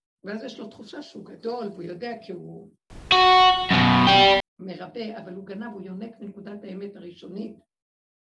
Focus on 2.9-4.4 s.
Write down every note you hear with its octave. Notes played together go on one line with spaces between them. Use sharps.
F#4
F#2 B2
D5 G5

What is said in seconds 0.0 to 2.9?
ואז יש לו תחושה שהוא גדול, והוא יודע כי הוא